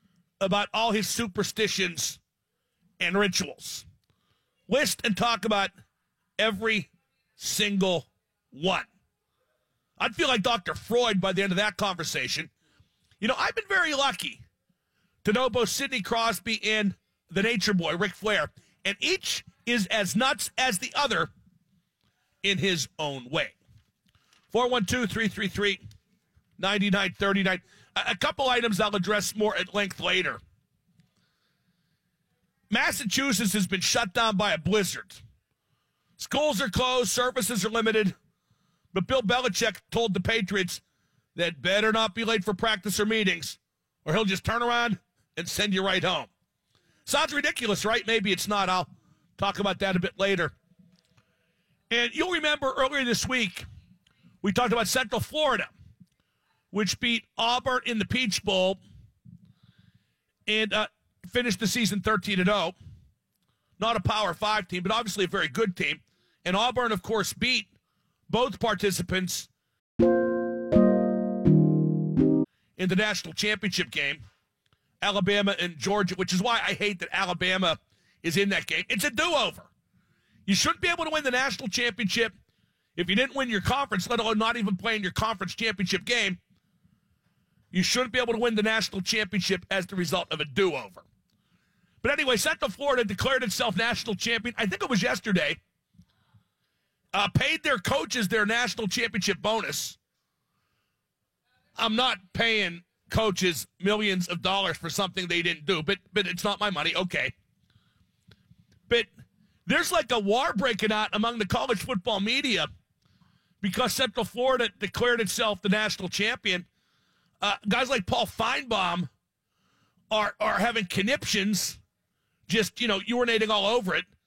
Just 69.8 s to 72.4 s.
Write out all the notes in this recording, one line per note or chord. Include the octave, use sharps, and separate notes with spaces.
A#3 F4 C5
G3 A#3 F4 C5 D#5
D#3 G3 C#4 F4
C4 D#4 G4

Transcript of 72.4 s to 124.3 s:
in the national championship game, Alabama and Georgia, which is why I hate that Alabama is in that game. It's a do over. You shouldn't be able to win the national championship if you didn't win your conference, let alone not even playing your conference championship game. You shouldn't be able to win the national championship as the result of a do over. But anyway, Central Florida declared itself national champion. I think it was yesterday. Uh, paid their coaches their national championship bonus. I'm not paying coaches millions of dollars for something they didn't do, but but it's not my money. Okay. But there's like a war breaking out among the college football media because Central Florida declared itself the national champion. Uh, guys like Paul Finebaum are are having conniptions, just you know urinating all over it.